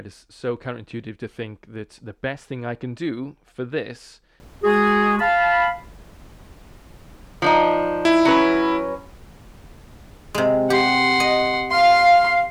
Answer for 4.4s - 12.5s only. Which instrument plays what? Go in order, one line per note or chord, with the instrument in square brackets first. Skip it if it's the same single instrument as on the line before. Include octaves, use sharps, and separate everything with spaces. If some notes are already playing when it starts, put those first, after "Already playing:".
[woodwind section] G#3 F#4 G#4
F5 A5 B5
[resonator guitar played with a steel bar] F3 D4 D#4
[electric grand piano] E4
[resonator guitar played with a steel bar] F#3 C#4 B4
[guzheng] C3 G#3
[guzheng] G4 [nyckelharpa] F#5 C6
[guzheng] D#5
[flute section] F5 [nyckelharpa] C6